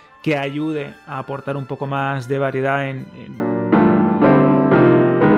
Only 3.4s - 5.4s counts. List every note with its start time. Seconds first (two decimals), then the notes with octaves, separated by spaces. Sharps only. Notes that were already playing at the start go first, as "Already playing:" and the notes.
Already playing: A#2 F#3 A#3 D4
3.72 G2 E3 A3 D4 F4
4.22 D3 G3 C4 E4
4.71 C3 F3 A#3 D#4
5.20 D#3 G#3 B3